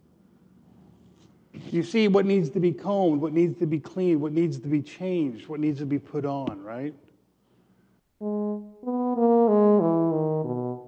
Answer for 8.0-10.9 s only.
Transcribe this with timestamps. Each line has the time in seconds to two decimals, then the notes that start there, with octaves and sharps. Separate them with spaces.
8.21 G#3
8.84 B3
9.17 A#3
9.48 G#3
9.80 E3
10.12 D#3
10.44 B2